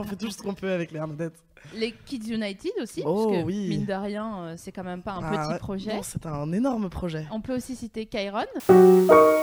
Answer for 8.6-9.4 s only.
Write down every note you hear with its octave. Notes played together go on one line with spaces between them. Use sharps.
F#3 F#4 G4
D#4 A#4 C#6